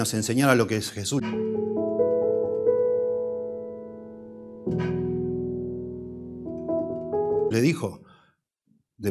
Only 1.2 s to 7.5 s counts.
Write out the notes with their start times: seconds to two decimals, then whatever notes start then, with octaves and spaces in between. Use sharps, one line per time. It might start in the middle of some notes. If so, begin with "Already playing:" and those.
Already playing: A2 F#3
1.33 A4
1.54 G#4
1.76 E4
1.99 B4
2.22 A4
2.44 A4
2.67 B4
4.66 E2 B2 F#3
6.46 E4
6.68 E4
6.79 E4
6.90 F#4
7.13 G#4
7.30 G#4
7.34 A4